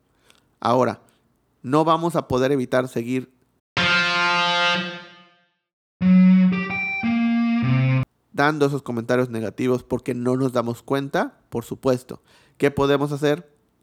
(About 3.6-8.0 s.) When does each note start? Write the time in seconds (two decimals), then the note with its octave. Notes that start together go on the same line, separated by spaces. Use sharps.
3.78 F3
6.02 F#3
6.53 G4
6.70 G5
7.04 A#3
7.63 C3